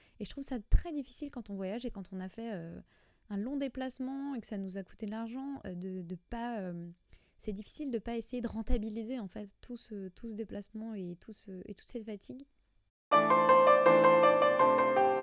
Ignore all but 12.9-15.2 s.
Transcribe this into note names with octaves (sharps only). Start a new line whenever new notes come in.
E3 A3 D4 D5 D6
C5 C6
C5 C6
D5 D6
E3 A3 D4 C5 C6
C5 C6
D5 D6
D5 D6
C3 A3 D4 C5 C6
C5 C6
G4 G5